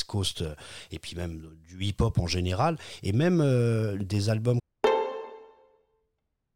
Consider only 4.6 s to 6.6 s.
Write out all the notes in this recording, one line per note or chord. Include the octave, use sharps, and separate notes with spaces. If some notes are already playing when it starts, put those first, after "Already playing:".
A4 C5